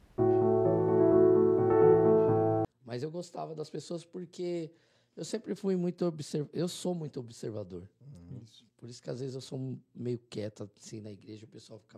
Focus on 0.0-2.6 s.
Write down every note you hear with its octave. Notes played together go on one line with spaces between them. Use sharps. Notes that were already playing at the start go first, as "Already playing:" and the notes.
A2 F#4
A3
E3 A4 C#5
F#4
A3 F#4
E4
A3 F#4
A3
A2 F#4
F#4 A4
E3 F#4 A4
F#4
A3
A2